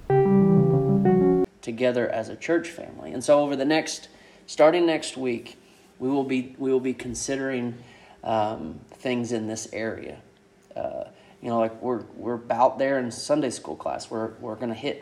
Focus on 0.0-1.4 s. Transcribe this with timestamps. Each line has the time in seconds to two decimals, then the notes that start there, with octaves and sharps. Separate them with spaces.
0.10 C#3 G4
0.25 G3
0.42 E3
0.57 C#3
0.73 C#3
0.89 G3
1.05 F3 F#4
1.21 C#4